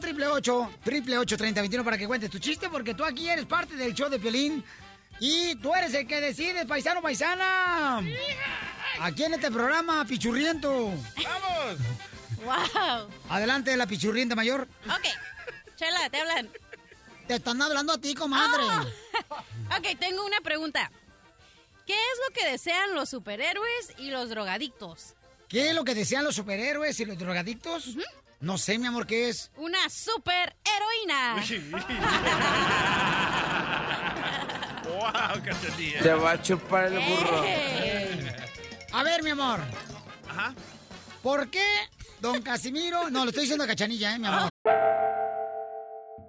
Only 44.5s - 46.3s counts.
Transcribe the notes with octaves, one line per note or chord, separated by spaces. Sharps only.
A4 E5 F5 G5